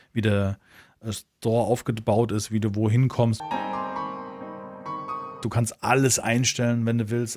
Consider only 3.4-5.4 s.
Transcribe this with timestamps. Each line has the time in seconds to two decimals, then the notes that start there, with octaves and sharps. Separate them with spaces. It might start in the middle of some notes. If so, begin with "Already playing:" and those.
Already playing: D#3 G5 A5
3.51 G3 C4 D#4 G#5 A#5
3.73 C6 D6
3.96 D#3 B5 C#6
4.41 G3 C4 D#4
4.86 D#3 B5 C#6
5.08 C#6 D#6